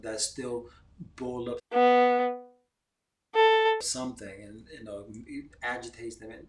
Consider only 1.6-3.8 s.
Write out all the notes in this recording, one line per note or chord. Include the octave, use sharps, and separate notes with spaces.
B3
A4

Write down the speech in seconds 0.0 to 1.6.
that still build up